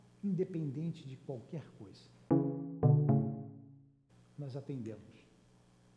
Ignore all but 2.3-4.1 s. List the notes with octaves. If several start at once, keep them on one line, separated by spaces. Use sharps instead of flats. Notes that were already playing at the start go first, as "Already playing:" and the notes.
C#3 E3
B2 D3
A2 C#3